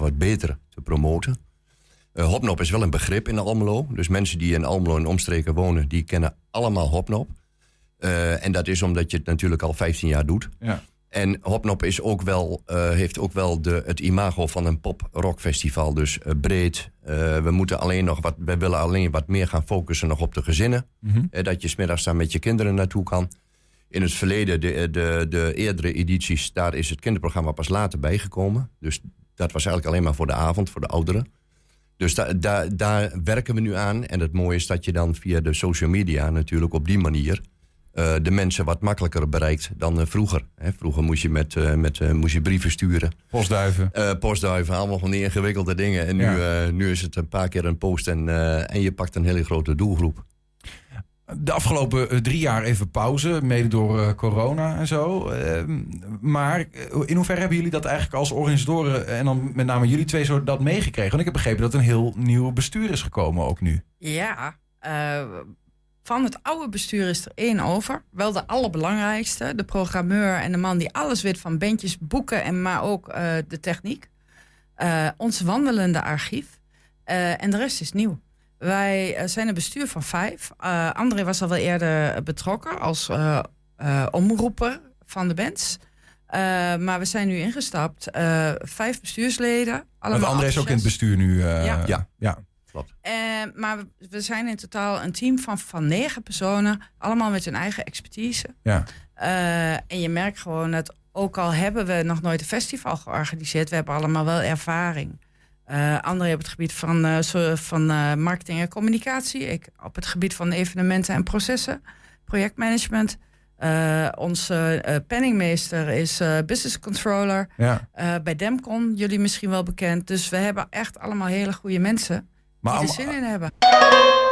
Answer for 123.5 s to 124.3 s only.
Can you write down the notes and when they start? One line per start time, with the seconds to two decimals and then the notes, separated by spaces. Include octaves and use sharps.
123.62 F#5
123.72 D#5
123.81 C#5
123.92 C5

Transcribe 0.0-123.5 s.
wat beter te promoten. Uh, Hopnop is wel een begrip in Almelo. Dus mensen die in Almelo en omstreken wonen, die kennen allemaal Hopnop. Uh, en dat is omdat je het natuurlijk al 15 jaar doet. Ja. En Hopnop is ook wel, uh, heeft ook wel de, het imago van een pop-rock-festival. Dus uh, breed. Uh, we, moeten alleen nog wat, we willen alleen wat meer gaan focussen nog op de gezinnen. Mhm. Dat je smiddags daar met je kinderen naartoe kan. In het verleden, de, de, de eerdere edities, daar is het kinderprogramma pas later bijgekomen. Dus dat was eigenlijk alleen maar voor de avond, voor de ouderen. Dus da, da, daar werken we nu aan. En het mooie is dat je dan via de social media natuurlijk op die manier... Uh, de mensen wat makkelijker bereikt dan uh, vroeger. Hè, vroeger moest je, met, uh, met, moest je brieven sturen. Postduiven. postduiven, allemaal van die ingewikkelde dingen. En nu, Ja. nu is het een paar keer een post en, en je pakt een hele grote doelgroep. De afgelopen eh, drie jaar even pauze, mede door eh, corona en zo. Ehm, maar eh, in hoeverre hebben jullie dat eigenlijk als organisatoren... en dan met name jullie twee zo dat meegekregen? Want ik heb begrepen dat een heel nieuw bestuur is gekomen ook nu. Ja, van het oude bestuur is er één over. Wel de allerbelangrijkste. De programmeur en de man die alles weet van bandjes, boeken... en maar ook de techniek. Ons wandelende archief. En de rest is nieuw. Wij uh, zijn een bestuur van vijf. Uh, André was al wel eerder betrokken als uh, omroeper van de bands. maar we zijn nu ingestapt. vijf bestuursleden. Want André is ook in het bestuur nu. ja. ja. ja. maar we zijn in totaal een team van, van negen personen. Allemaal met hun eigen expertise. Ja. en je merkt gewoon dat ook al hebben we nog nooit een festival georganiseerd... we hebben allemaal wel ervaring. Uh, André op het gebied van, uh, van uh, marketing en communicatie. Ik op het gebied van evenementen en processen. Projectmanagement. onze penningmeester is business controller. Ja. bij Demcon, jullie misschien wel bekend. Dus we hebben echt allemaal hele goede mensen maar die er zin in hebben.